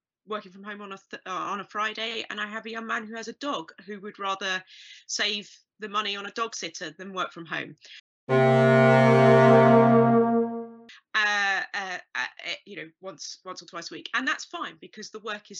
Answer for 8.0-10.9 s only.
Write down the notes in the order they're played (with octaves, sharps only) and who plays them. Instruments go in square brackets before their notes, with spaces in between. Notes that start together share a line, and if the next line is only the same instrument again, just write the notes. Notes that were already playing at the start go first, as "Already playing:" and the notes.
[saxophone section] C3 [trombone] A#3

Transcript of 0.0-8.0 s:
working from home on a th- uh, on a Friday, and I have a young man who has a dog who would rather save the money on a dog sitter than work from home,